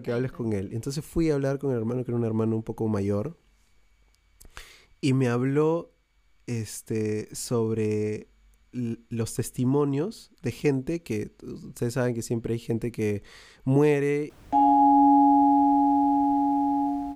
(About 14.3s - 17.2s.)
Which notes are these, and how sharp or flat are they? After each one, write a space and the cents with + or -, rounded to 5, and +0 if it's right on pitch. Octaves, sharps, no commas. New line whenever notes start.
C#4 +40 F5 +20 G#5 +0